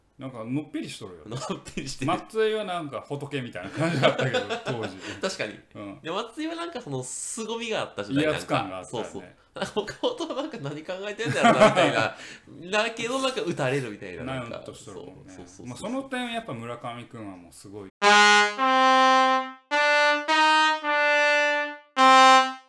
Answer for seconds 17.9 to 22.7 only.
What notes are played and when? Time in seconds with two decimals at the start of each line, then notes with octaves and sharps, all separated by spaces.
18.03 G#3
18.59 C4
19.72 D4
20.29 D#4
20.84 D4
21.97 C4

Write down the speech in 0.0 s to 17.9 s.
なんかのっぺりしとるよ。ねのっぺりしてる、松井はなんか仏みたいな感じだったけど当時、 確かに。うん、で松井はなんかその凄みがあったじゃない威圧感があったよね。そうそうなんか岡本はなんか何考えてんだろうなみたいな。だけどなんか打たれるみたいなななんか。んとしとるもんね。そうそうそうまあ、その点やっぱ村上君はもうすごい。